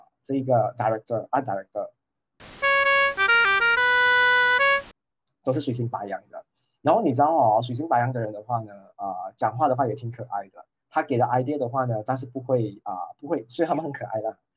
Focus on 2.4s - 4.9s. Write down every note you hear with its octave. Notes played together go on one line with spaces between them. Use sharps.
C#5
C#5
G4
A#4
G4
A#4
B4
C#5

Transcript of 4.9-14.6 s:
都是水星白羊的。然后你知道哦，水星白羊的人的话呢，啊，讲话的话也挺可爱的。他给的 idea 的话呢，但是不会啊，不会，所以他们很可爱的。